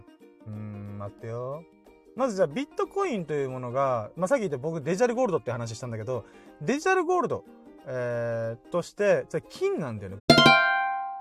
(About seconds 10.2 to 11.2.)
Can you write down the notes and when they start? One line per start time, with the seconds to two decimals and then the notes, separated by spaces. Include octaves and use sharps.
10.30 F5
10.38 C6
10.46 G5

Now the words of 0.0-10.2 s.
うーん、待ってよ。まずじゃあビットコインというものが、まあ、さっき言った僕デジタルゴールドって話したんだけど、デジタルゴールド、えー、として、それ金なんだよね。